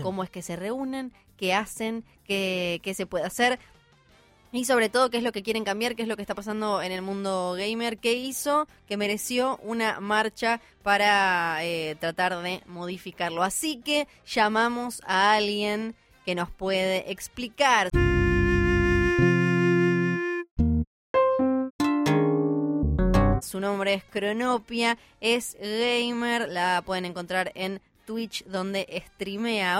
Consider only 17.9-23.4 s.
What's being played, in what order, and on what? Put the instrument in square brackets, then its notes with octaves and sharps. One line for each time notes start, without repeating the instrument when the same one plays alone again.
[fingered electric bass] F#1 C2 G2 [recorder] F4
[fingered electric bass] C3 F3
D#2 A#3
[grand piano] C5
C4
[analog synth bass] D4 [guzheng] F4 E5
[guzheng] D#3 G#3 C#4
[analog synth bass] D2
[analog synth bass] F1 [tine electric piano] F#3
[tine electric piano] G2 C#5 [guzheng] C3 F#4